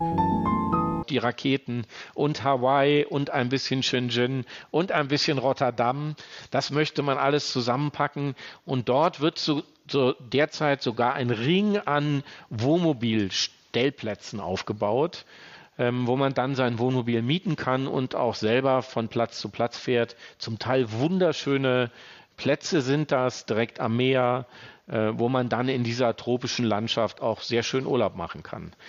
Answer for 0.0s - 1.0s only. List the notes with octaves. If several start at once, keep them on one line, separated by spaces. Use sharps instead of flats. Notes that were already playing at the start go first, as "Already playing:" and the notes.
Already playing: E3 G#5
F#2
A5
A3
C6
A3
E3 D#6